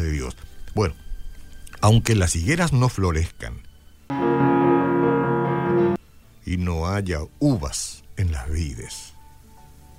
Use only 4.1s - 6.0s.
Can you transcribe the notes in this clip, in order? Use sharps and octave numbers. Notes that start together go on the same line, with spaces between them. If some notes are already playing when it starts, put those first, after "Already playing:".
Already playing: C#3
F3 A#3
C#3
F3 A#3
C#3
F3 A#3
C#3
F3 A#3
G2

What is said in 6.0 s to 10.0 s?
y no haya uvas en las vides,